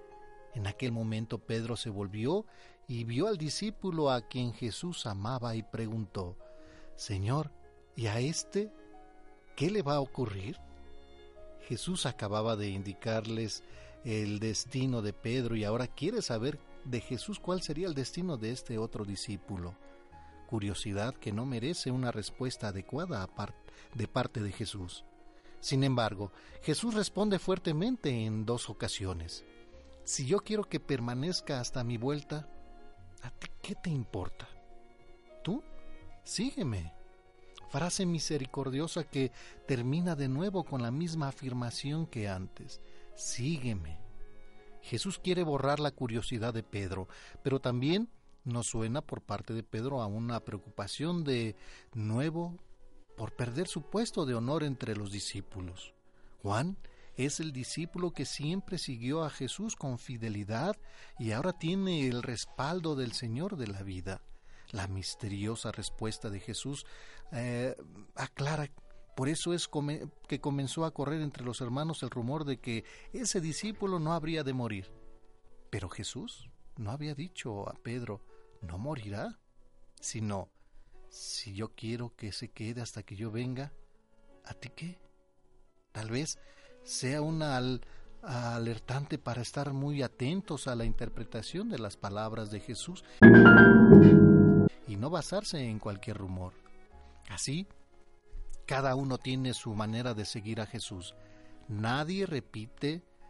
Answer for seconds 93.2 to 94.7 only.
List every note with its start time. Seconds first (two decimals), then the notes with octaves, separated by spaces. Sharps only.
93.22 A#1 A#2 G3 A#3 E4 G#6
93.34 G6
93.45 F6
93.57 G6
93.90 G#1 G2 E3 G#3